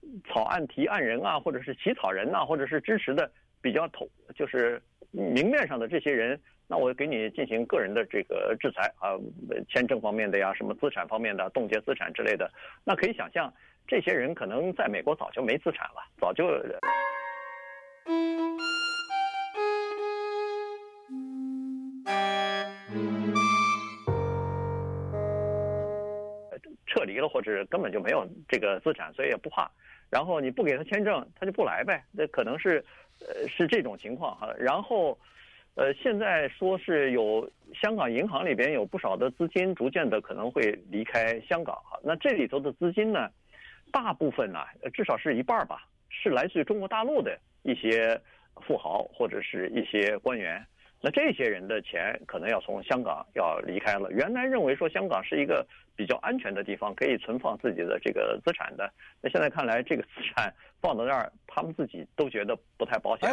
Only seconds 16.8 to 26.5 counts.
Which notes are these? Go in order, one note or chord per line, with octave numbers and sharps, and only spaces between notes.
C5 C#5 A#5
E4
F6
G5
G#4
G#4
C4
G3 D#5 G5 G#6
A2 G#3 E4
C6 D6 E6 C#7
F#1 A#4
G#3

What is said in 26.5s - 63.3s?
撤离了，或者根本就没有这个资产，所以也不怕。然后你不给他签证，他就不来呗。那可能是，呃，是这种情况哈。然后，呃，现在说是有香港银行里边有不少的资金逐渐的可能会离开香港哈。那这里头的资金呢，大部分呢，至少是一半吧，是来自于中国大陆的一些富豪或者是一些官员。那这些人的钱可能要从香港要离开了。原来认为说香港是一个比较安全的地方，可以存放自己的这个资产的。那现在看来，这个资产放到那儿，他们自己都觉得不太保险了。